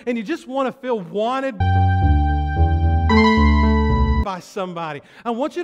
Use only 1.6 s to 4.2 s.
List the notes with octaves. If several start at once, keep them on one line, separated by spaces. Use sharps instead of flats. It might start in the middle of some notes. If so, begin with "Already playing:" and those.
Already playing: F#2 G5
F#2
D2
D2
E2
E2
A3 B5
C6
B5
D2
A3
B1